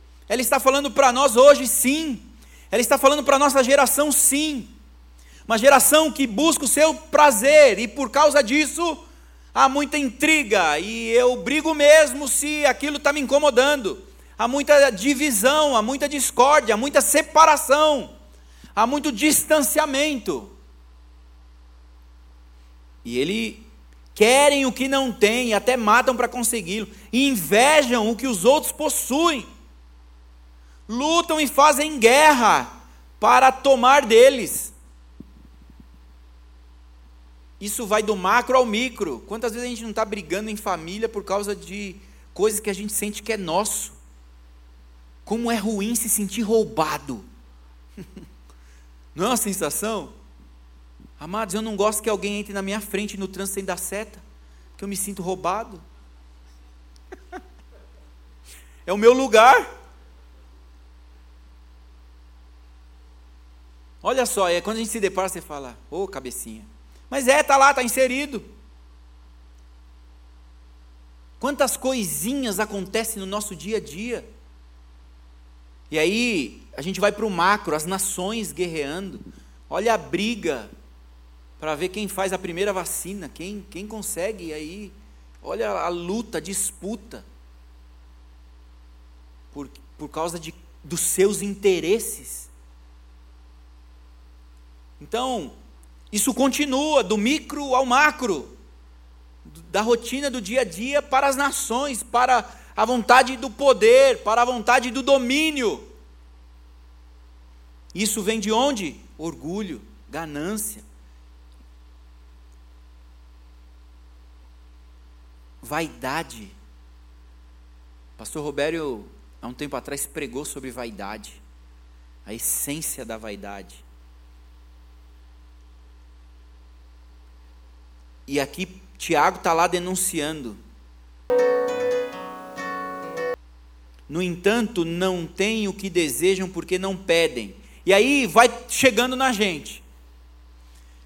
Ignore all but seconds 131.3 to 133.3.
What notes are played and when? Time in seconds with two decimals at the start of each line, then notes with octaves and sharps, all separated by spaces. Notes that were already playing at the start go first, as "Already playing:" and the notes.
Already playing: F#3 B3 C#4 D#4
131.38 F#4 A4
131.67 G#2 B4
131.80 A4
131.91 G#4 B4
132.12 F#3
132.56 F#2 F#4 A4
133.02 E3
133.17 F#4 A4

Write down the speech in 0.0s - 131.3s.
ela está falando para nós hoje, sim. Ela está falando para a nossa geração, sim. Uma geração que busca o seu prazer e por causa disso há muita intriga e eu brigo mesmo se aquilo está me incomodando. Há muita divisão, há muita discórdia, há muita separação, há muito distanciamento. E ele querem o que não tem, até matam para consegui-lo, invejam o que os outros possuem lutam e fazem guerra para tomar deles. Isso vai do macro ao micro. Quantas vezes a gente não está brigando em família por causa de coisas que a gente sente que é nosso? Como é ruim se sentir roubado. Não é uma sensação? Amados, eu não gosto que alguém entre na minha frente no trânsito sem dar seta, que eu me sinto roubado. É o meu lugar. Olha só, é quando a gente se depara, você fala, ô oh, cabecinha. Mas é, está lá, está inserido. Quantas coisinhas acontecem no nosso dia a dia. E aí, a gente vai para o macro, as nações guerreando. Olha a briga para ver quem faz a primeira vacina, quem, quem consegue aí. Olha a luta, a disputa. Por, por causa de, dos seus interesses. Então, isso continua do micro ao macro, da rotina do dia a dia para as nações, para a vontade do poder, para a vontade do domínio. Isso vem de onde? Orgulho, ganância. Vaidade. Pastor Robério, há um tempo atrás, pregou sobre vaidade, a essência da vaidade. E aqui Tiago está lá denunciando.